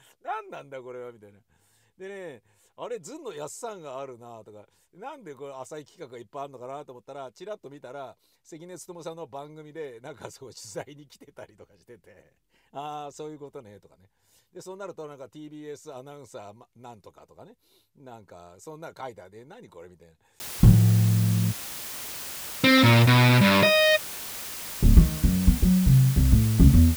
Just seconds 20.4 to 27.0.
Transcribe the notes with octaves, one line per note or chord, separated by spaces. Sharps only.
A2 F3
C4
A#2
B2
G2
D#5
D1
D#3
F#2
B3
F#3
C3
C2
A2
C#2
E2